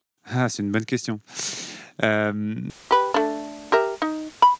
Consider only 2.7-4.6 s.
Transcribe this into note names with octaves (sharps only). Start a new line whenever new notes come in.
G4 B4
A3 D4
G4 A#4 E5
D#4
B5